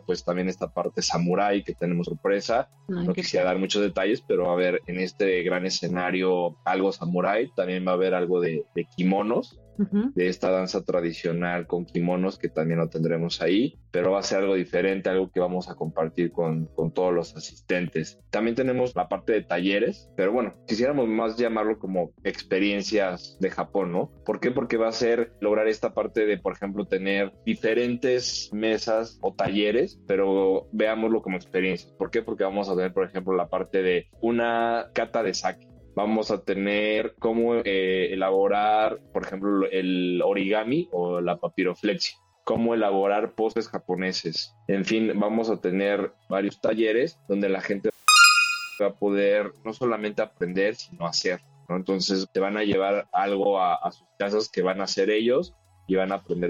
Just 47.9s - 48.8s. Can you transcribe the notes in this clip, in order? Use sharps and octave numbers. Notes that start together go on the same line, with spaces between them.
D#6
F6
D#7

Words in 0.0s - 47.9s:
pues también esta parte samurai que tenemos sorpresa. no quisiera dar muchos detalles, pero va a haber en este gran escenario algo samurai. También va a haber algo de, de kimonos de esta danza tradicional con kimonos que también lo tendremos ahí, pero va a ser algo diferente, algo que vamos a compartir con, con todos los asistentes. También tenemos la parte de talleres, pero bueno, quisiéramos más llamarlo como experiencias de Japón, ¿no? ¿Por qué? Porque va a ser lograr esta parte de, por ejemplo, tener diferentes mesas o talleres, pero veámoslo como experiencias. ¿Por qué? Porque vamos a tener, por ejemplo, la parte de una cata de sake vamos a tener cómo eh, elaborar, por ejemplo, el origami o la papiroflexia cómo elaborar postres japoneses. En fin, vamos a tener varios talleres donde la gente